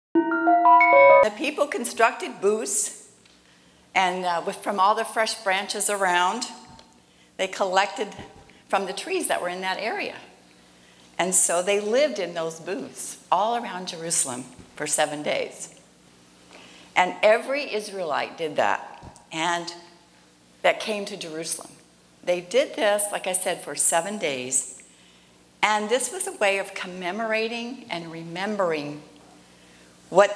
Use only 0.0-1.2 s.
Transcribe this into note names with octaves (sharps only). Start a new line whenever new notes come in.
E4
F6
F5
B5
C#7
C#5
D#5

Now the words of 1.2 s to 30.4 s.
the people constructed booths and uh, with, from all the fresh branches around they collected from the trees that were in that area. And so they lived in those booths all around Jerusalem for seven days. And every Israelite did that, and that came to Jerusalem. They did this, like I said, for seven days. And this was a way of commemorating and remembering what